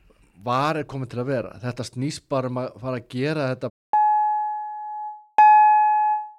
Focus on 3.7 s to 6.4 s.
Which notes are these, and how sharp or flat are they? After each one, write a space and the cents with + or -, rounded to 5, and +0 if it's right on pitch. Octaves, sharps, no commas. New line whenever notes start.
G#5 +35
G#5 +40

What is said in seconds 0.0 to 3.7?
var er komið til að vera þetta snýst bara um að fara að gera þetta